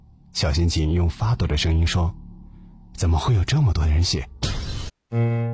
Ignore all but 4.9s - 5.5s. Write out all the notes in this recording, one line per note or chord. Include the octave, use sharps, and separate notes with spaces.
A#2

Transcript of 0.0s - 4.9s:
小刑警用发抖的声音说：“怎么会有这么多人血？”